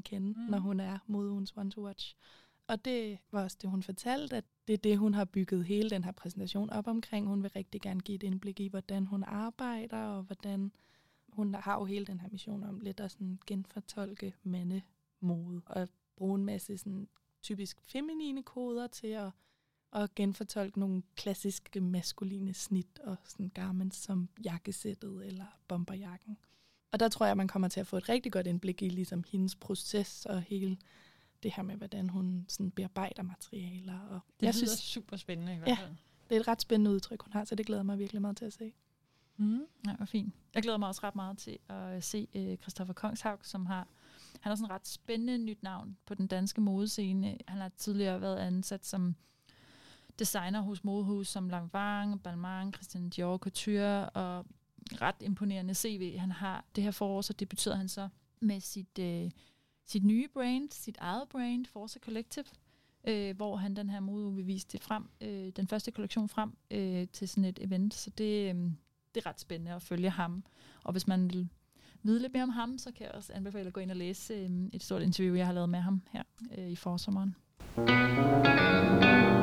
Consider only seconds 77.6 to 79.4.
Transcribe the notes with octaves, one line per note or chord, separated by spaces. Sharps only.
A#2
B2 B3
C#3
D3
C#3
E3 C#4
F#2 D4
G2 C#4
A#2
C#3
G2 B3
B2
A#2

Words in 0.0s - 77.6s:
at kende, mm. når hun er modeugens One to Watch. Og det var også det, hun fortalte, at det er det, hun har bygget hele den her præsentation op omkring. Hun vil rigtig gerne give et indblik i, hvordan hun arbejder, og hvordan hun har jo hele den her mission om lidt at sådan genfortolke mandemode, og bruge en masse sådan typisk feminine koder til at, at genfortolke nogle klassiske maskuline snit og sådan garments som jakkesættet eller bomberjakken. Og der tror jeg, man kommer til at få et rigtig godt indblik i ligesom hendes proces og hele det her med, hvordan hun sådan bearbejder materialer. Og det jeg synes, super spændende i hvert fald. Ja, det er et ret spændende udtryk, hun har, så det glæder mig virkelig meget til at se. Mm, ja, hvor fint. Jeg glæder mig også ret meget til at se uh, Christoffer Kongshavn, som har han har sådan et ret spændende nyt navn på den danske modescene. Han har tidligere været ansat som designer hos modehus som Lanvang, Balmain, Christian Dior Couture og ret imponerende CV. Han har det her forår, så debuterede han så med sit uh, sit nye brand, sit eget brand, Forza Collective, øh, hvor han den her mode vil vise det frem, øh, den første kollektion frem øh, til sådan et event. Så det, øh, det er ret spændende at følge ham. Og hvis man vil vide lidt mere om ham, så kan jeg også anbefale at gå ind og læse øh, et stort interview, jeg har lavet med ham her øh, i forsommeren